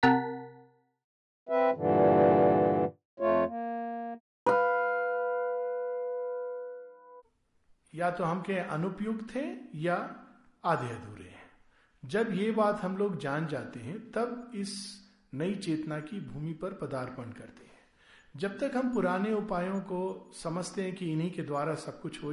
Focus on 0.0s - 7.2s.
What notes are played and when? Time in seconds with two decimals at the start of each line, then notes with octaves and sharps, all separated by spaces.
0.03 C3 A#4 F#5 A5 B6
1.49 C4 B4 E5
1.74 G2 A#2 D3 E3
3.20 F2 A3 F4 C#5
3.46 A#3
4.46 B4 F5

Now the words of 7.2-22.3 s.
या तो हम कहें अनुपयुक्त है या आधे अधूरे हैं। जब ये बात हम लोग जान जाते हैं, तब इस नई चेतना की भूमि पर पदार्पण करते हैं। जब तक हम पुराने उपायों को समझते हैं कि इन्हीं के द्वारा सब कुछ हो